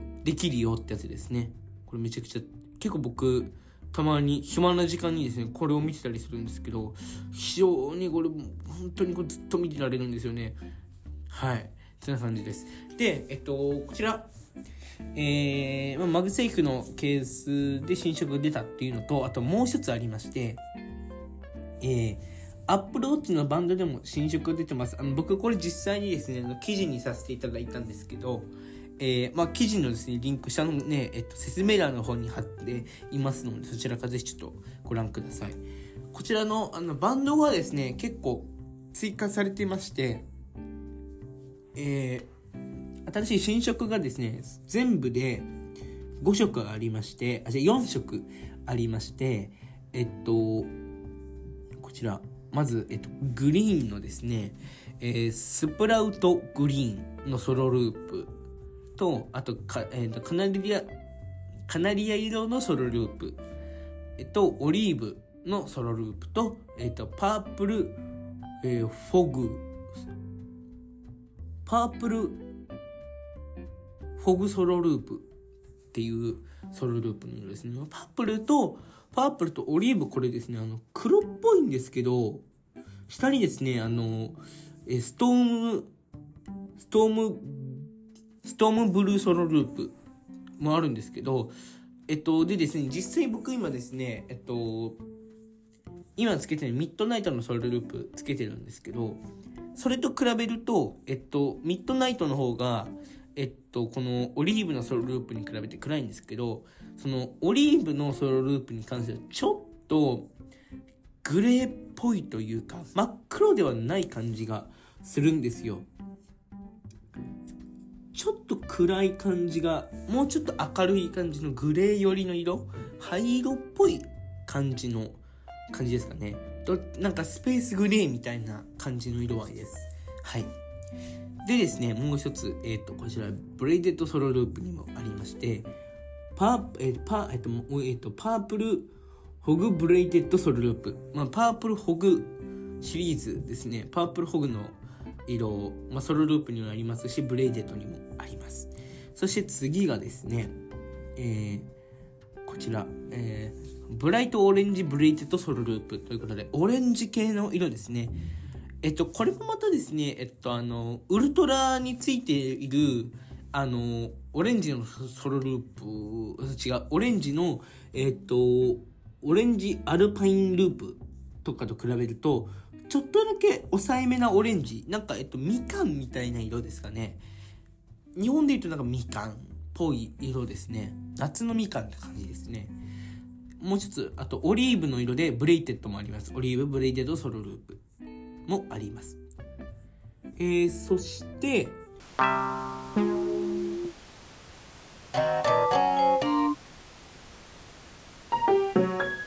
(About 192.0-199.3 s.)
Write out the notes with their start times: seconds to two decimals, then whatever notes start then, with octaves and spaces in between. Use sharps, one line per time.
192.19 C3 G3 E5
192.96 G#3 F4
195.14 D#3 C4 F#4
195.44 A#2 D#3 B4 A5 D6
195.71 F#3 C4 C#4 F#5
195.97 C5 G#5
196.22 A#3 D4 C6
198.32 A#5
198.48 G4
198.76 F#3
199.00 G#6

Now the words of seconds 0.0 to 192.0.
できるよってやつですね。これめちゃくちゃ、結構僕、たまに暇な時間にですね、これを見てたりするんですけど、非常にこれ、本当にこれずっと見てられるんですよね。はい。そんな感じです。で、えっと、こちら、えー、まあ、マグセーフのケースで新色が出たっていうのと、あともう一つありまして、えー、アップルウォッチのバンドでも新色が出てます。あの、僕これ実際にですね、記事にさせていただいたんですけど、えー、まあ、記事のですね、リンク下のね、えっと、説明欄の方に貼っていますので、そちらからぜひちょっとご覧ください。こちらの、あの、バンドはですね、結構追加されていまして、えー、新しい新色がですね、全部で 5色ありまして、あ、じゃ4色 ありまして、えっと、こちら、まず、えっと、グリーンのですね、えー、スプラウトグリーンのソロループと、あとか、えーと、カナリア、カナリア色のソロループ、えっと、オリーブのソロループと、えっと、パープル、えー、フォグ、パープル、フォグソロループっていうソロループの色ですね。パープルと、パープルとオリーブこれですね、あの、黒っぽいんですけど、下にですね、あの、えストーム、ストームストームブルーソロループもあるんですけど、えっと、でですね、実際僕今ですね、えっと、今つけてるミッドナイトのソロループつけてるんですけど、それと比べると、えっと、ミッドナイトの方が、えっと、このオリーブのソロループに比べて暗いんですけど、そのオリーブのソロループに関してはちょっとグレーっぽいというか、真っ黒ではない感じがするんですよ。ちょっと暗い感じが、もうちょっと明るい感じのグレー寄りの色灰色っぽい感じの感じですかね。と、なんかスペースグレーみたいな感じの色合いです。はい。でですね、もう一つ、えっ、ー、と、こちら、ブレイデッドソロループにもありまして、パー、えー、パー、えっ、ー、と、えっ、と、パープルフォグブレイデッドソロループ。まあ、パープルフォグシリーズですね。パープルフォグの色、まあ、ソロループにもありますし、ブレイデッドにも。そして次がですね、えー、こちら、えー、ブライトオレンジブレイデッドソロループということで、オレンジ系の色ですね。えっと、これもまたですね、えっと、あの、ウルトラについている、あの、オレンジのソロループ、違う、オレンジの、えっと、オレンジアルパインループとかと比べると、ちょっとだけ抑えめなオレンジ。なんか、えっと、みかんみたいな色ですかね。日本で言うとなんかみかんっぽい色ですね。夏のみかんって感じですね。もう一つ、あと、オリーブの色でブレイデッドもあります。オリーブブレイデッドソロループもあります。えー、そして、